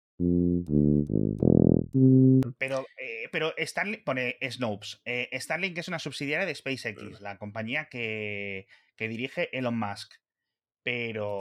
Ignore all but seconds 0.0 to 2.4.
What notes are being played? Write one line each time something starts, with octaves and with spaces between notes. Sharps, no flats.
F2
D2
G#1
E1
C3